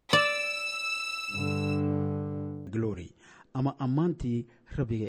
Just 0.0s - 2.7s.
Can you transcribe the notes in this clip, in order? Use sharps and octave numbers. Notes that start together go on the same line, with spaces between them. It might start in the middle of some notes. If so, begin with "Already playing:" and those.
D5 E6
G2 D3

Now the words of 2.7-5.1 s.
glory ama ammaantii rabbiga